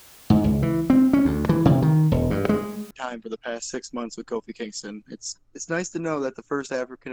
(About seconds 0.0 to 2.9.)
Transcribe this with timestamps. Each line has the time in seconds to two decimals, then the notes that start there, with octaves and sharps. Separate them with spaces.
0.30 G#2
0.44 C#2
0.63 E3
0.90 C4
1.13 C#4
1.25 D2
1.49 E3
1.65 C3
1.82 D#3
2.12 E1
2.30 G2
2.49 G#3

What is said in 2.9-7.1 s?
time for the past six months with Kofi Kingston. It's it's nice to know that the first African